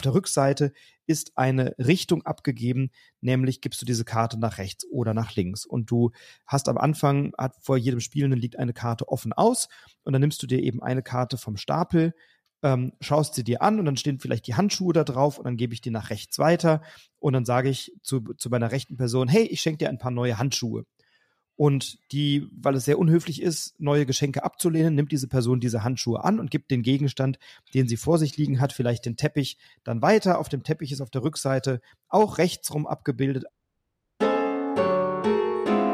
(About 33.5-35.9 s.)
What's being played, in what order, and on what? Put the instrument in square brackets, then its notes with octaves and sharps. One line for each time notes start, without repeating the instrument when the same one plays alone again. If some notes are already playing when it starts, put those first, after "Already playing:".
[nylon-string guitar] B3 C#4 A4 C5 D#5 G#5
D3 F#3 G4 A4 C#5
A3 F#4 G#4 A#4
G#3 B3 C4 D4 E4 F4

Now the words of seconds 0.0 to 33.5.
der Rückseite ist eine Richtung abgegeben, nämlich gibst du diese Karte nach rechts oder nach links. Und du hast am Anfang, hat vor jedem Spielenden liegt eine Karte offen aus und dann nimmst du dir eben eine Karte vom Stapel, ähm, schaust sie dir an und dann stehen vielleicht die Handschuhe da drauf und dann gebe ich die nach rechts weiter und dann sage ich zu, zu meiner rechten Person, hey, ich schenke dir ein paar neue Handschuhe. Und die, weil es sehr unhöflich ist, neue Geschenke abzulehnen, nimmt diese Person diese Handschuhe an und gibt den Gegenstand, den sie vor sich liegen hat, vielleicht den Teppich, dann weiter. Auf dem Teppich ist auf der Rückseite auch rechtsrum abgebildet.